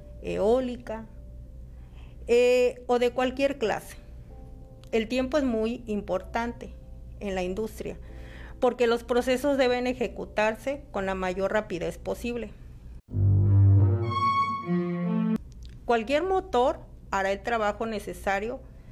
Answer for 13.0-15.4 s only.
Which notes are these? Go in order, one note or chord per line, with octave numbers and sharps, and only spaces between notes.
G1
G2
A#2
C#6
F3
A3